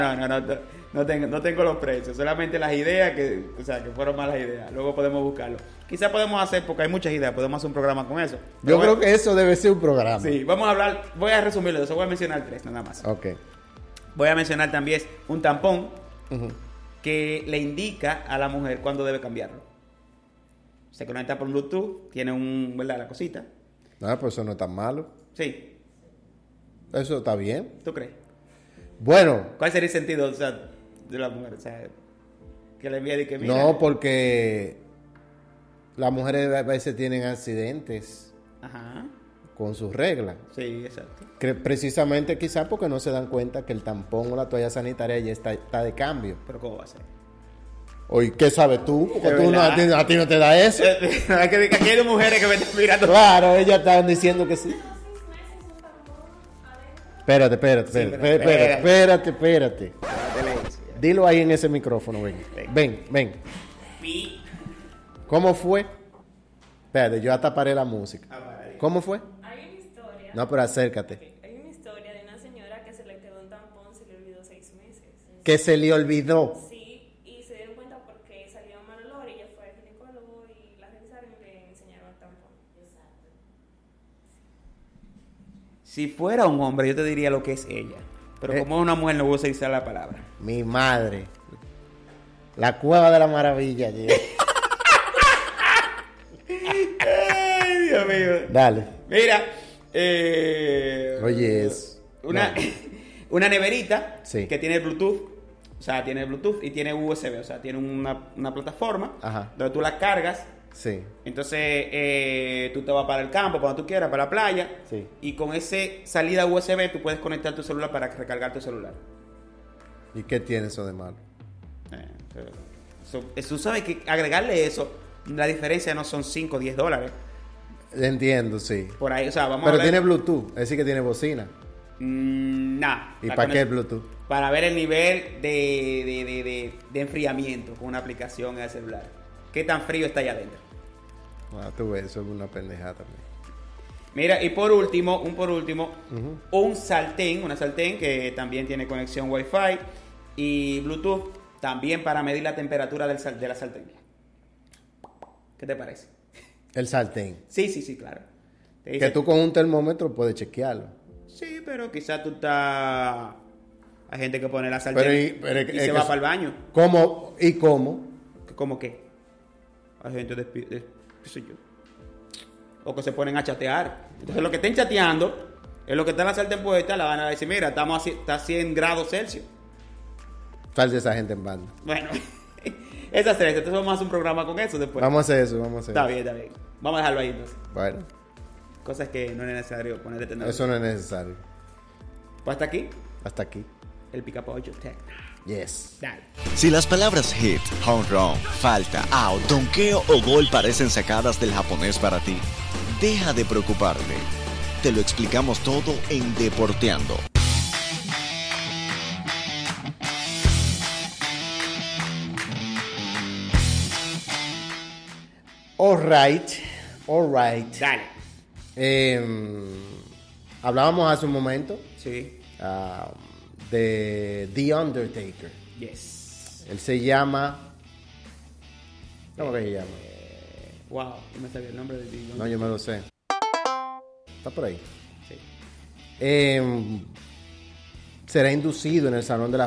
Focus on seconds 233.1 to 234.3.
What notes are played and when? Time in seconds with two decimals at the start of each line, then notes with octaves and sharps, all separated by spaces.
233.30 G4
233.42 A4
233.54 E4
233.65 C4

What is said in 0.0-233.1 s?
no, no, no, no tengo, no tengo los precios, solamente las ideas que, o sea, que fueron malas ideas. Luego podemos buscarlo. Quizás podemos hacer, porque hay muchas ideas, podemos hacer un programa con eso. Pero yo creo bueno, que eso debe ser un programa. Sí, vamos a hablar, voy a resumirlo, eso voy a mencionar tres nada más. Ok. Voy a mencionar también un tampón que le indica a la mujer cuándo debe cambiarlo. Se conecta por Bluetooth, tiene un, ¿verdad? La cosita. Ah, pues eso no es tan malo. Sí, Eso está bien. ¿tú crees? Bueno, ¿Cuál sería el sentido o sea, de la mujer? O sea, que le envíe de que mira, no porque las mujeres a veces tienen accidentes Ajá, con sus reglas. sí, exacto. Que precisamente quizás porque no se dan cuenta que el tampón o la toalla sanitaria ya está, está de cambio. Pero ¿cómo va a ser? Oye, ¿qué sabes tú? Porque tú no, a, ti, a ti no te da eso. Hay que que aquí hay dos mujeres que me están mirando. Claro, ellas estaban diciendo que sí. Espérate, espérate, Sí, espérate, pero espérate, espérate, espérate. Sí. Dilo ahí en ese micrófono, ven. Ven, ven. ¿Cómo fue? Espérate, yo hasta paré la música. ¿Cómo fue? Hay una historia. No, pero acércate. Hay una historia de una señora que se le quedó un tampón, se le olvidó seis meses. Que se le olvidó. Sí, y se dieron cuenta porque salía un mal olor y ella fue al ginecólogo y la revisaron y le enseñaron el tampón. Exacto. Si fuera un hombre, yo te diría lo que es ella. Pero Eh. como es una mujer, no voy a utilizar la palabra. Mi madre. La cueva de la maravilla. Ay, Dios mío. Dale. Mira, eh, Oye, es. una, no. una neverita Sí. que tiene Bluetooth. O sea, tiene Bluetooth y tiene USB. O sea, tiene una, una plataforma Ajá. donde tú la cargas. Sí. Entonces, eh, tú te vas para el campo, cuando tú quieras, para la playa. Sí. Y con ese salida USB, tú puedes conectar tu celular para recargar tu celular. ¿Y qué tiene eso de malo? Eh, pero eso- sabes que agregarle eso, la diferencia no son 5 o 10 dólares. Entiendo, sí. Por ahí, o sea, vamos Pero tiene Bluetooth, es decir que tiene bocina. Mm, nah. ¿Y para qué el Bluetooth? Para ver el nivel de, de- de enfriamiento con una aplicación en el celular. ¿Qué tan frío está allá adentro? Ah, tú ves, eso es una pendejada también. Mira, y por último, un por último, Ujú. un sartén, una sartén que también tiene conexión Wi-Fi y Bluetooth, también para medir la temperatura del de la sartén. ¿Qué te parece? El sartén. Sí, sí, sí, claro. Que tú con un termómetro puedes chequearlo. Sí, pero quizás tú estás... Hay gente que pone la sartén Pero, y, y- pero se va para el baño. ¿Cómo? ¿Y cómo? ¿Cómo qué? Hay gente de, de- qué sé yo. O que se ponen a chatear. Entonces lo que estén chateando es lo que está en la sartén puesta, la van a decir, mira, estamos a, está a 100 grados Celsius. Falta esa gente en banda. Bueno, esas tres. Entonces vamos a hacer un programa con eso después. Vamos a hacer eso, vamos a hacer Está eso. bien, está bien. Vamos a dejarlo ahí entonces. Bueno, Cosas que no es necesario poner de eso no es necesario. Pues hasta aquí, Hasta aquí. el picapollo tech. Yes. Dale. Si las palabras hit, home run, falta, out, donkeo o gol parecen sacadas del japonés para ti, deja de preocuparte. Te lo explicamos todo en Deporteando. All right. All right. Dale. Em, hablábamos hace un momento Sí. ah, de The Undertaker. Yes. Él se llama. ¿Cómo que se llama? Wow, no me sabía el nombre de Dion. No, yo me lo sé.